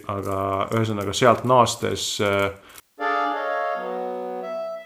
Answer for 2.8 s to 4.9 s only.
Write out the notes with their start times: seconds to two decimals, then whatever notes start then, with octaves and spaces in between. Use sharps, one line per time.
3.00 D4 G#4 A4 D5 F5
3.34 A4 C#5 D#5 F5
3.76 F#3 B3
4.42 E5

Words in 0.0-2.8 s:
aga ühesõnaga sealt naastes